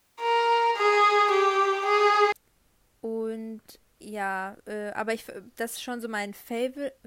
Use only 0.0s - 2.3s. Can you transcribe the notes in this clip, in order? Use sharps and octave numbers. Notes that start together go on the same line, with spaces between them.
A#4
G#4
G4
G#4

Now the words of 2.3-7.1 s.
und ja, äh, aber ich, das ist schon so mein Favor